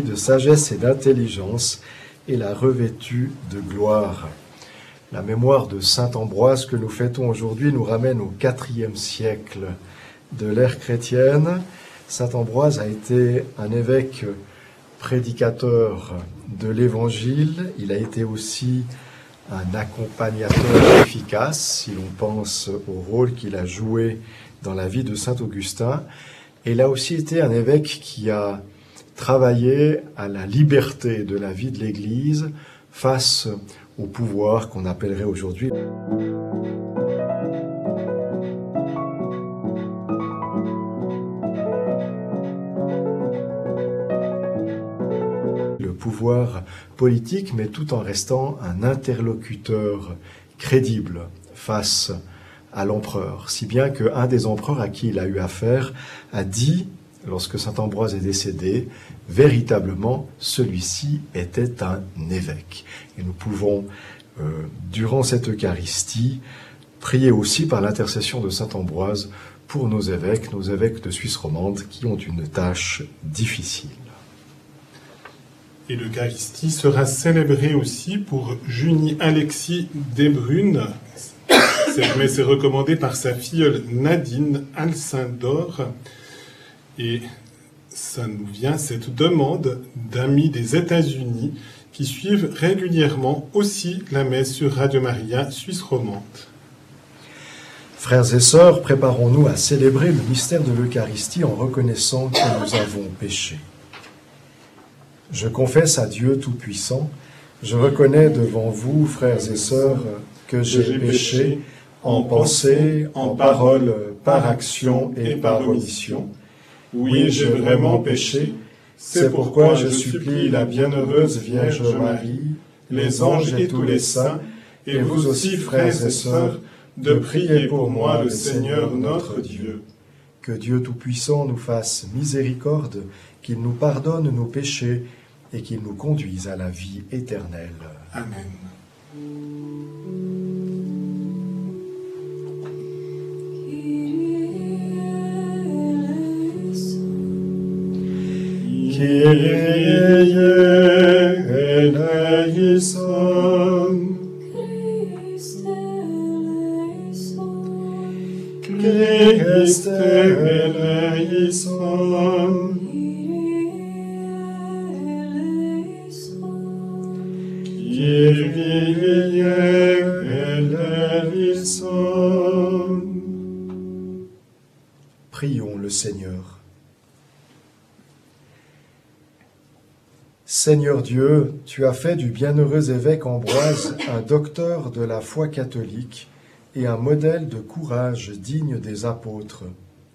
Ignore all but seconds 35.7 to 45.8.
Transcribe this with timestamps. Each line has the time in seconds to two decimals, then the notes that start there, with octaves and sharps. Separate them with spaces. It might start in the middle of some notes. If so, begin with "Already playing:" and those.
Already playing: A2 F#3 B4
36.07 A2 E3
36.52 A2 F#3
36.96 B2 F#3 B4
37.07 C#5
37.19 D#5
37.29 E5
37.41 C#3 E3
37.85 A2 F#3 D#5
37.96 C#5
38.08 B4
38.18 D#5
38.30 B2 F#3
38.75 C#3 E3 E5
38.96 C#6
39.19 B2 F#3
39.64 A2 F#3
40.09 A2 E3 D#6
40.20 C#6
40.31 C#6
40.42 B5
40.53 A2 F#3
40.97 B2 F#3
41.43 A2 F#3 E5
41.57 D#5
41.66 A4
41.72 B4
41.86 B2 F#3 D#5
42.31 C#3 F#3
42.76 C#3 F#3 C#5
42.91 B4
43.06 A4
43.20 B2 F#3 B4
43.36 C#5
43.50 C#5
43.65 B2 F#3 C#5
43.77 B4
43.88 B4
43.99 B4
44.10 B2 F#3 D#5
44.21 D#5
44.32 C#5
44.43 C#5
44.55 A2 E3
44.99 B2 F#3 B4
45.10 A4
45.21 A4
45.33 B4
45.43 B2 F#3 A4
45.59 B4